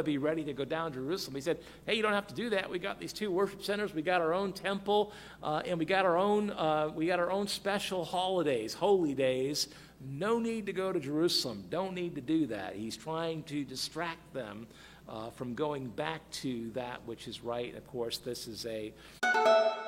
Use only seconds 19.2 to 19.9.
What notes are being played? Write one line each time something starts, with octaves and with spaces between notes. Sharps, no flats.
F#5
A4
E5